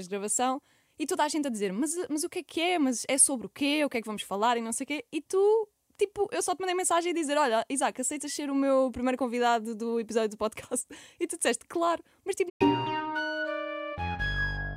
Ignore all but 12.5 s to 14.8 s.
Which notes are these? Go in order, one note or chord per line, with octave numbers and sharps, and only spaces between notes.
B2 D4 G4 A#5 D#7
D#4
F#6
D5
F2 G#5
G1 G#6